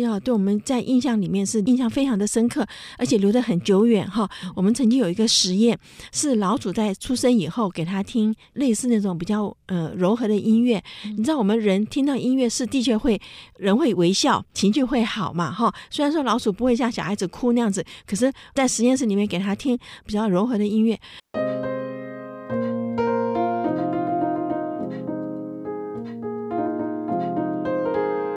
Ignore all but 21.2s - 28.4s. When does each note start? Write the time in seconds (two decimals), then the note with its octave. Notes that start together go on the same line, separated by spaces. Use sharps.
21.34 C3 G#3 C4 D#5
21.63 C5
22.49 A#2 A#3 C5
22.98 A#4
23.07 C5
23.35 F4
23.64 C3 F3 C4 D#4
23.78 F4
23.93 F4
24.07 F4
24.21 D#4
24.36 F4
24.50 D#4
24.78 C3 F3 G#3 C4
25.07 D#4
25.65 G#4
25.93 A#2 A#3
26.22 G#4
26.51 F4
26.58 D#4
26.66 F4
26.79 D#4
27.08 C3 F3 G#3 C4 F4
27.36 D#4
27.65 C5
27.85 A#4
27.94 G#4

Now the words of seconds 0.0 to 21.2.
啊，对我们在印象里面是印象非常的深刻，而且留得很久远哈。我们曾经有一个实验，是老鼠在出生以后给他听类似那种比较呃柔和的音乐。你知道我们人听到音乐是的确会人会微笑，情绪会好嘛哈。虽然说老鼠不会像小孩子哭那样子，可是，在实验室里面给他听比较柔和的音乐，